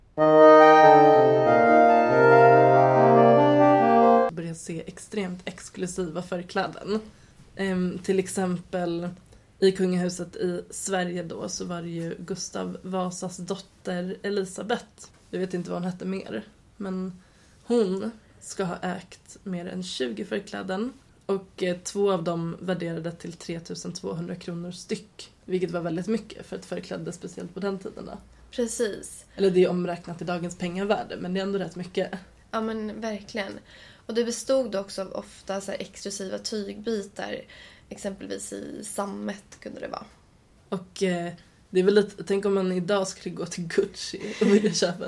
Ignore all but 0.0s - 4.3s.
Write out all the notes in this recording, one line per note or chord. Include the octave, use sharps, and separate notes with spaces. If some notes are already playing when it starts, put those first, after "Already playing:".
D#3 D#5
D#4
G5
D3 A4
D#5
C3
D#4
A#2 F5
D#4
A5
C3 A#4
F5
D#4
G4
A#3
D5
D4
G4
A#3
C5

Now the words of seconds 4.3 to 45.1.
börja se extremt exklusiva förkläden. Ehm, till exempel i kungahuset i Sverige då så var det ju Gustav Vasas dotter Elisabeth. Jag vet inte vad hon hette mer. Men hon ska ha ägt mer än 20 förkläden och eh, två av dem värderade till 3200 kronor styck. Vilket var väldigt mycket för ett förkläde, speciellt på den tiden. Då. Precis. Eller det är omräknat i dagens pengavärde, men det är ändå rätt mycket. Ja men verkligen. Och det bestod också av ofta så exklusiva tygbitar. Exempelvis i sammet kunde det vara. Och eh, det är väl lite, tänk om man idag skulle gå till Gucci och vilja köpa